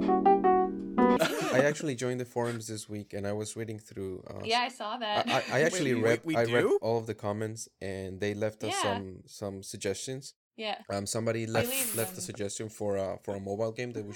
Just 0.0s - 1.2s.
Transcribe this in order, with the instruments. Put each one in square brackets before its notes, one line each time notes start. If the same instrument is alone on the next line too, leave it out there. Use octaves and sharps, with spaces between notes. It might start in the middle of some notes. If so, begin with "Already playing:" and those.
Already playing: [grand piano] G3 A#3 C#4 E4
[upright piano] F#4
G4
F#4
[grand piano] G3 A#3 C#4 F#4 [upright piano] B3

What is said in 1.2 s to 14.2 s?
We do. I actually joined the forums this week, and I was reading through. Uh, Yeah, I saw that. I, I actually Wait, read we I read all of the comments and they left us Yeah. some some suggestions. yeah. Um, somebody left leave left a suggestion for a for a mobile game that we